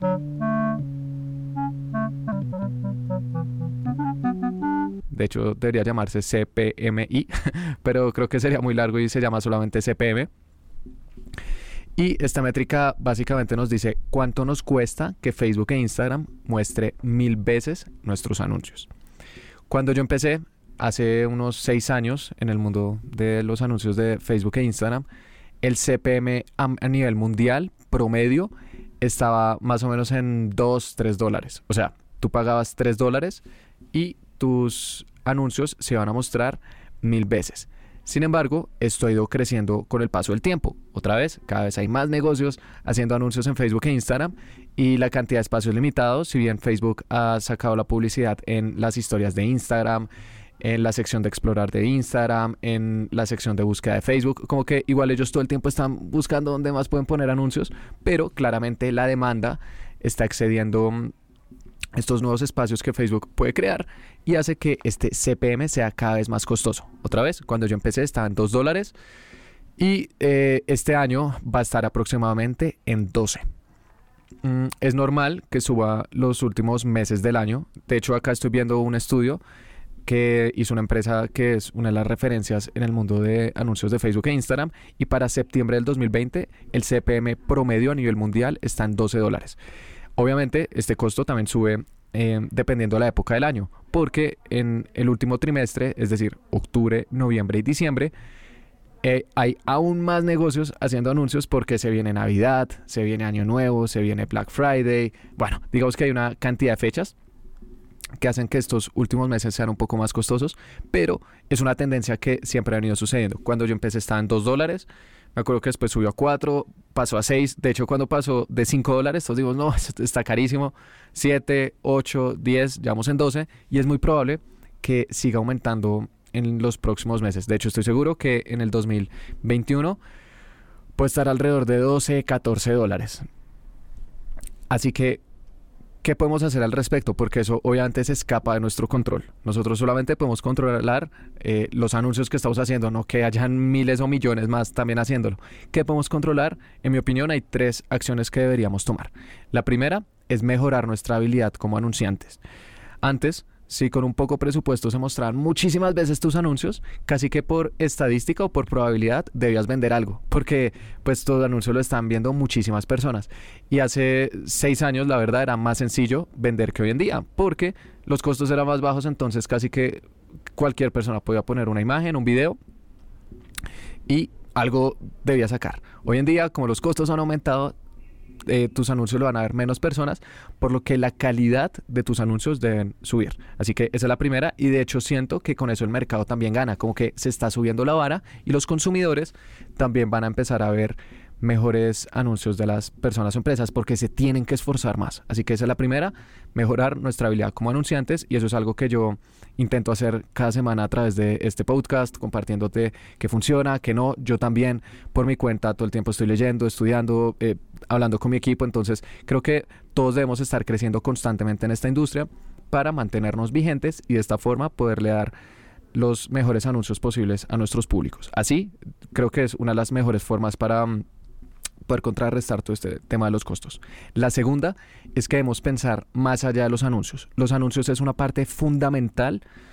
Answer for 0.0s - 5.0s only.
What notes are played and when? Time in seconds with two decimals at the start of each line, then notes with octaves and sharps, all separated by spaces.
0.02 D3 F#3
0.40 A3
0.79 C#3
1.55 C#4
1.94 A3
2.27 A3
2.32 C#3 G3
2.42 B2
2.53 F#3
2.58 G3
2.62 B2
2.83 G3
3.09 F#3
3.34 E3
3.60 E3
3.85 C#3 B3
3.99 D4
4.04 C#4
4.24 F#3 B3
4.42 B3
4.62 G3 D4